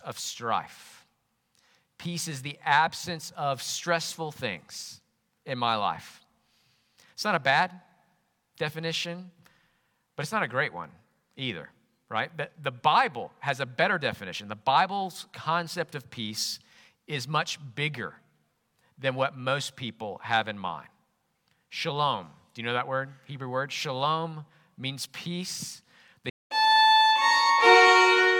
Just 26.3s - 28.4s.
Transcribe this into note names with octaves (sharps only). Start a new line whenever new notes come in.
A5
A#5 C#6
F#4 A#4